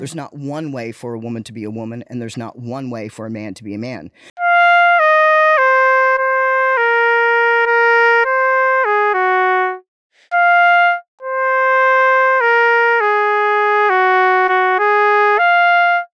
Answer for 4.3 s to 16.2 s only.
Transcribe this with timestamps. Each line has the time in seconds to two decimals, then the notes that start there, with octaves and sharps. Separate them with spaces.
4.40 F5
4.99 D#5
5.58 C5
6.18 C5
6.77 A#4
7.66 A#4
8.26 C5
8.85 G#4
9.14 F#4
10.34 F5
11.23 C5
12.41 A#4
13.01 G#4
13.90 F#4
14.49 F#4
14.79 G#4
15.39 F5